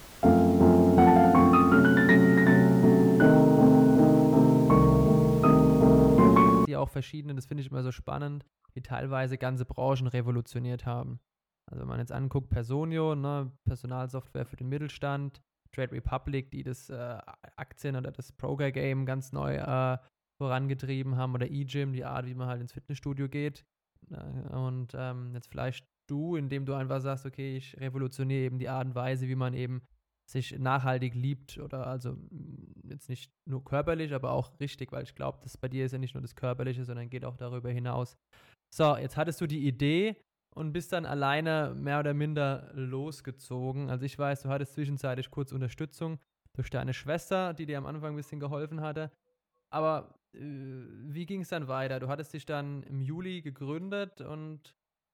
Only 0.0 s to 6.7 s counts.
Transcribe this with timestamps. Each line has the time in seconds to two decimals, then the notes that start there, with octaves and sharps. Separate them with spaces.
0.23 F#2 F3 A3 C4 F5
0.60 F#2 F3 A3 C4
0.97 F#2 F3 A3 C4 F#5
1.06 A5
1.16 F5
1.25 F#5
1.34 F#2 F3 A3 C4 C#6
1.53 D#6
1.72 C3 F#3 A3 C#4 F6
1.85 F#6
1.97 A6
2.08 C3 F#3 A3 C#4 A#6
2.38 A#6
2.46 C3 F#3 A3 C#4 A6
2.83 C3 F#3 A3 C#4
3.20 C3 D#3 A3 C4 D#4 F#6
3.57 C3 D#3 A3 C4 D#4
3.95 C3 D#3 A3 C4 D#4
4.33 C3 D#3 A3 C4 D#4
4.69 C2 C3 D#3 A3 C#6
5.06 C2 C3 D#3 A3
5.43 C2 C3 D#3 A3 D#6
5.80 C2 C3 D#3 A3
6.18 A#2 F#3 A3 C#4 C6
6.36 C#6